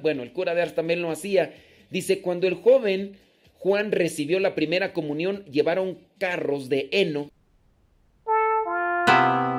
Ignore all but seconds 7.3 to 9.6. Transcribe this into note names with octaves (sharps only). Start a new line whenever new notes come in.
A4
F4
C3 B3 E4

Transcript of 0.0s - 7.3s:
Bueno, el cura de Ars también lo hacía. Dice, cuando el joven Juan recibió la primera comunión, llevaron carros de heno.